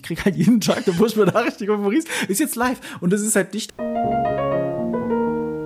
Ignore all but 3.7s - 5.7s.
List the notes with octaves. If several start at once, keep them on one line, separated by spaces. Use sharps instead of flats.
A#3 D#5
F5
C#2
F5
C#3 D#5
C#5
F3 D#5
D#2
B4
D#2
A#4
D#3